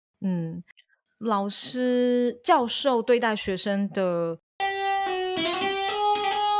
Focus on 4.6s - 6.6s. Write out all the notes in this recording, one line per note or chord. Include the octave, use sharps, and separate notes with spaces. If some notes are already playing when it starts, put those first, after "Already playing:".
Already playing: G4
F#4
E4
F4
F#4
G4
G#4
G#4
G4
G#4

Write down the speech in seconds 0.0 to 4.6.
嗯，老师、教授对待学生的